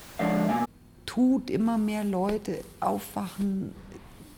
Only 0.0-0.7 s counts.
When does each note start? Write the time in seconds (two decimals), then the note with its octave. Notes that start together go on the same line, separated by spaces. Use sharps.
0.19 D3 F3 G#3 D5 F5
0.49 B2 A#3 F5 G#5